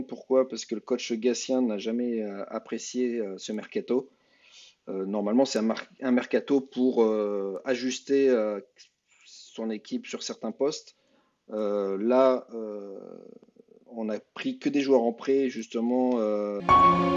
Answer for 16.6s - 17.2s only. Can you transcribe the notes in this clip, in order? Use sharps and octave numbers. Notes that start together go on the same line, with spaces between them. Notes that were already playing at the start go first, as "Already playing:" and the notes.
Already playing: F3 C#4 F4
C#6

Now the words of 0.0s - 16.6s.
Pourquoi? Parce que le coach Gatien n'a jamais euh, apprécié euh, ce mercato. Euh, normalement, c'est un, mercato pour ajuster son équipe sur certains postes. Là, on a pris que des joueurs en prêt, justement,